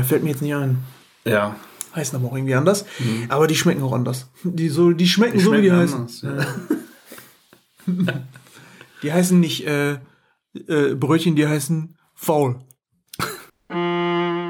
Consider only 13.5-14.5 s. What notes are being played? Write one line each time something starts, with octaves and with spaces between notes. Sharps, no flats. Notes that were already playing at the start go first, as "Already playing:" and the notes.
F3